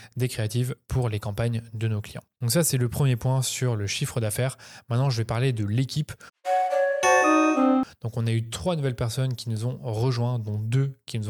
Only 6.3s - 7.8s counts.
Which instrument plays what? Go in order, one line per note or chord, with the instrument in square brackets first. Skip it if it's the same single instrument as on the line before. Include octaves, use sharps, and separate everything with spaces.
[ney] C#5 [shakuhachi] F#5
[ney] C#5 [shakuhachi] D5
[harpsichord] F#4 [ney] C5 [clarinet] A5
[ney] D#4 [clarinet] D#6
[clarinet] C4 [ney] D4 [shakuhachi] C5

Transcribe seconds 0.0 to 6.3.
des créatives pour les campagnes de nos clients. Donc ça, c'est le premier point sur le chiffre d'affaires. Maintenant, je vais parler de l'équipe.